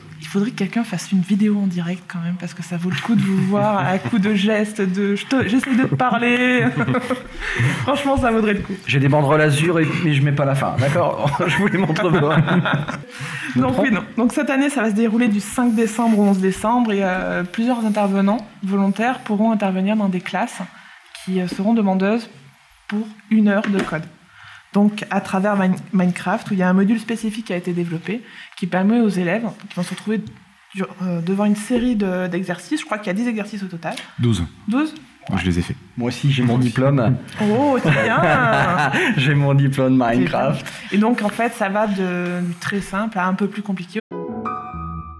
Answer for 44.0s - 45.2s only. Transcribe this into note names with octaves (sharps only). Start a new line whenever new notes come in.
F3 C#4 F4 G#4 B4
D#2 A2 F#5
D6 D#6
D#2 E3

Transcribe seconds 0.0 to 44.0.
Il faudrait que quelqu'un fasse une vidéo en direct quand même, parce que ça vaut le coup de vous voir à coup de gestes, de je j'essaie de te parler. Franchement, ça vaudrait le coup. J'ai des banderoles azur, et, mais je mets pas la fin, d'accord? Je vous les montre pas. Donc oui, non. Donc cette année, ça va se dérouler du 5 décembre au 11 décembre et euh, plusieurs intervenants volontaires pourront intervenir dans des classes qui euh, seront demandeuses pour une heure de code. Donc à travers Min- Minecraft, où il y a un module spécifique qui a été développé, qui permet aux élèves qui vont se retrouver euh, devant une série de- d'exercices, je crois qu'il y a 10 exercices au total. 12. 12 Moi, je les ai faits. Moi aussi, j'ai mon diplôme. Oh, c'est bien j'ai mon diplôme Minecraft. Et donc, en fait, ça va de du très simple à un peu plus compliqué